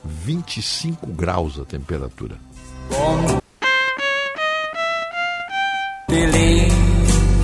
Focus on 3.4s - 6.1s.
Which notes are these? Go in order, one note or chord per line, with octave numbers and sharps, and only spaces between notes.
C5
C#5
D#5
E5
F5
G5